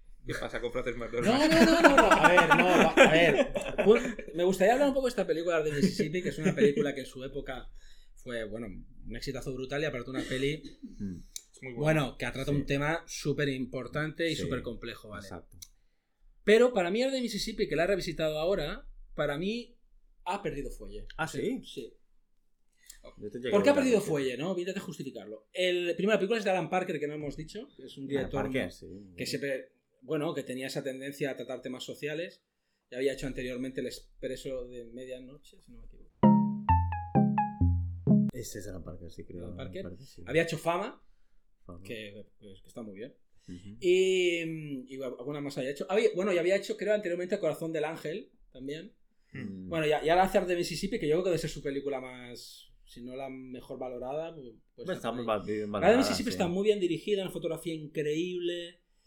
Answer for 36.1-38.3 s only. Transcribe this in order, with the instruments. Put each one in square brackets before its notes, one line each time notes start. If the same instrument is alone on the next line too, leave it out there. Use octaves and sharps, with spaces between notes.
[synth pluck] C#3 F3 G#3 A#5
F2 A5
G#5
C#3 F3 G#3 G5
G#5
F2
C#3 F3 G#3